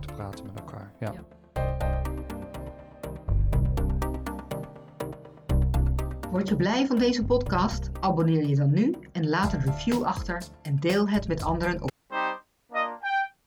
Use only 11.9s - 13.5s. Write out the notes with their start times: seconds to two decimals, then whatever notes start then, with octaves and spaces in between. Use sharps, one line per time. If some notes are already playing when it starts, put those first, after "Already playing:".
12.11 G3 C4 D#4 G4 C5
12.72 A#3 D4 F4 D#5
13.03 G5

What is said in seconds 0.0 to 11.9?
te praten met elkaar. Ja. ja. Word je blij van deze podcast? Abonneer je dan nu en laat een review achter en deel het met anderen op